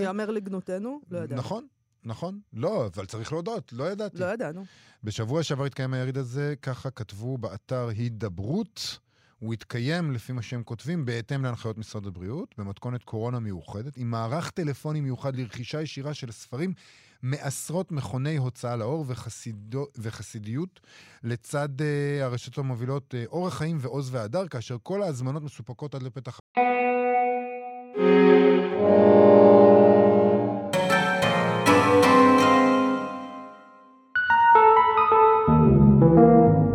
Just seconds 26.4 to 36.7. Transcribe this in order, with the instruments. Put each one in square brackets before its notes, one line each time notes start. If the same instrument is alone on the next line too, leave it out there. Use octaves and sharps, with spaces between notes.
[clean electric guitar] B3
[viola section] F#3 C4 G#4
[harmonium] G2 A#2 G#3
[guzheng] F#3
A4 G5
A#2 F3 G#3 D#5
G2 B3 D4 D5 E5 G#5
G3 G#3 C4 F#4
C4 D#5 F5
[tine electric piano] F#6
A#5
A4
B5
D#6
A4
D#2
C#2
E3
A#3
G#1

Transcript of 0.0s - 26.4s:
יאמר לגנותנו? לא ידענו. נכון, נכון. לא, אבל צריך להודות, לא ידעתי. לא ידענו. בשבוע שעבר התקיים היריד הזה, ככה כתבו באתר הידברות. הוא התקיים, לפי מה שהם כותבים, בהתאם להנחיות משרד הבריאות, במתכונת קורונה מיוחדת, עם מערך טלפוני מיוחד לרכישה ישירה של ספרים מעשרות מכוני הוצאה לאור וחסידו, וחסידיות, לצד uh, הרשתות המובילות uh, אורח חיים ועוז והדר, כאשר כל ההזמנות מסופקות עד לפתח